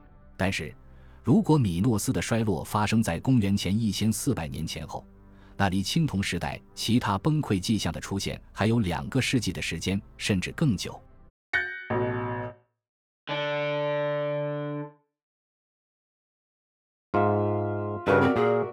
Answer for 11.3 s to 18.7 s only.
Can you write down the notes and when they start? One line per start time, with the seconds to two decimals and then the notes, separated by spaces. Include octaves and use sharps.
11.53 F#6 G6 A6 A#6 C#7
11.90 A1 B2
13.29 D3 D4
17.14 G#2 F4 E5
18.07 G2 C#3 F#4 A#4 B4 E5
18.21 C4 D5
18.36 A#2 G#4